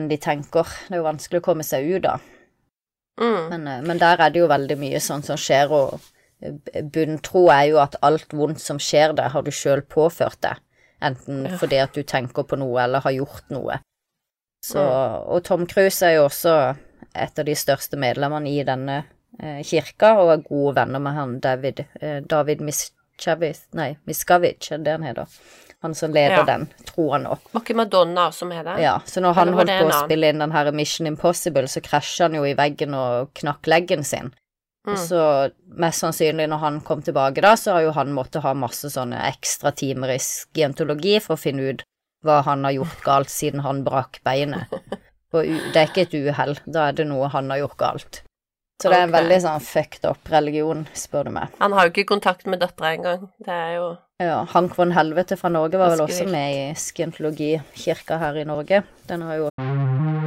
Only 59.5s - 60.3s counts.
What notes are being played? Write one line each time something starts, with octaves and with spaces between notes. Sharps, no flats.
C3
C#3
C3
D#3